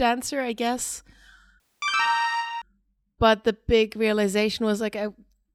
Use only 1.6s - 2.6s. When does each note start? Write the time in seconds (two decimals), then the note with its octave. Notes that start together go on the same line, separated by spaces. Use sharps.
1.82 D6
1.88 G6
1.94 E6
1.99 A#5